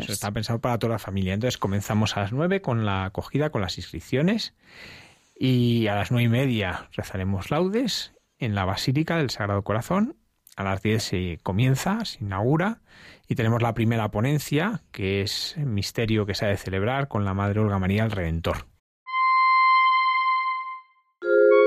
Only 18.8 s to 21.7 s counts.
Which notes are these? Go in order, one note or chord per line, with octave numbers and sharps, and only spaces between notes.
C6
F4 G#4 C5
C#6